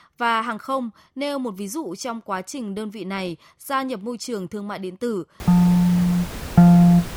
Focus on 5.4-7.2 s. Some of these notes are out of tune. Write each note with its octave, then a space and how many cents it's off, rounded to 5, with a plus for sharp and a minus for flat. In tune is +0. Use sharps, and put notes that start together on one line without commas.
F3 +25
F3 -5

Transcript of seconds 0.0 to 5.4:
và hàng không, nêu một ví dụ trong quá trình đơn vị này gia nhập môi trường thương mại điện tử